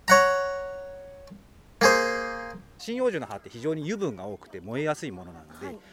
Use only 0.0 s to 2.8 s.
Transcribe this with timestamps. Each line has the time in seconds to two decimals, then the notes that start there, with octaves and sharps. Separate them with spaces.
0.08 C#5 F#5 A#5
1.81 A#3 G#4 C5